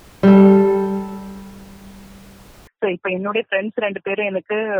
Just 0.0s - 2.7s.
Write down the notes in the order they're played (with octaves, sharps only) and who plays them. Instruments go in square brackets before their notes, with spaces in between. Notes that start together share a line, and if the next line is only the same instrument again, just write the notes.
[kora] G3 A4